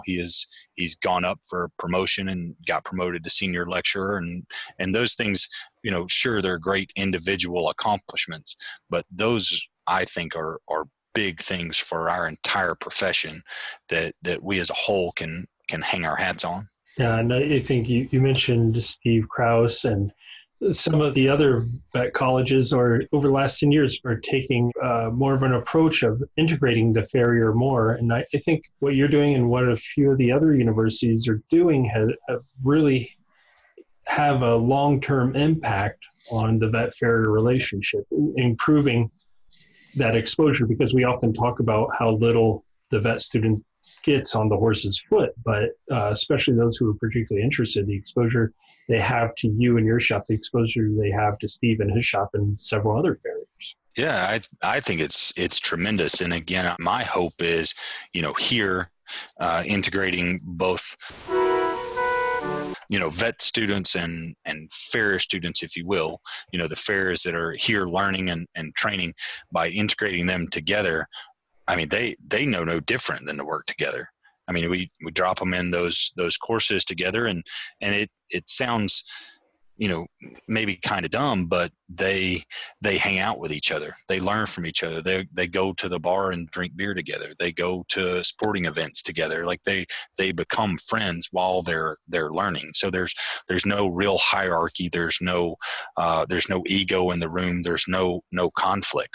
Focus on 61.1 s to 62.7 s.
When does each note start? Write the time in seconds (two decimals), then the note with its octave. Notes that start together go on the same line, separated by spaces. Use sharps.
61.29 E4 F#4 A#4 B4
61.97 A#4 B4 F#5
62.41 D3 F#3 D4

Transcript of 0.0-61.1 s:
He is he's gone up for promotion and got promoted to senior lecturer and and those things you know sure they're great individual accomplishments but those i think are are big things for our entire profession that that we as a whole can can hang our hats on. Yeah and i think you, you mentioned steve kraus and some of the other vet colleges or over the last 10 years are taking uh, more of an approach of integrating the farrier more. And I, I, think what you're doing and what a few of the other universities are doing have, have really have a long-term impact on the vet farrier relationship improving that exposure because we often talk about how little the vet student gets on the horse's foot, but uh, especially those who are particularly interested, the exposure they have to you and your shop, the exposure they have to Steve and his shop, and several other farriers. Yeah, I I think it's it's tremendous, and again, my hope is, you know, here uh, integrating both